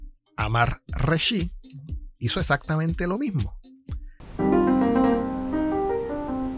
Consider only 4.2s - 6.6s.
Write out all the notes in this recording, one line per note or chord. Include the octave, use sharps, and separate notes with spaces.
F2 D#3 G3 G4
F4
C4
A#3
C4
A#3
C4
D#4
G4
A#4
D4
C4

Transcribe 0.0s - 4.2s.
Amar Reshi, hizo exactamente lo mismo.